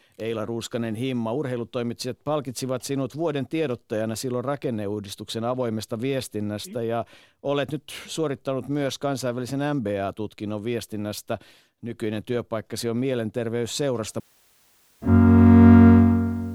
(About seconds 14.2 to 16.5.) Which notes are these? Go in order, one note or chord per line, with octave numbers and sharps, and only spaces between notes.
F#2 A#3